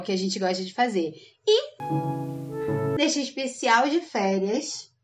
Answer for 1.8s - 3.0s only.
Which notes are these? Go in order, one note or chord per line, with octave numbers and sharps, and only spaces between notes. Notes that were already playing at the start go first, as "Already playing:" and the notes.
Already playing: B2 D3 G#5
C#3 E3
A4
A2 C#3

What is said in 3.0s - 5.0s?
neste especial de férias,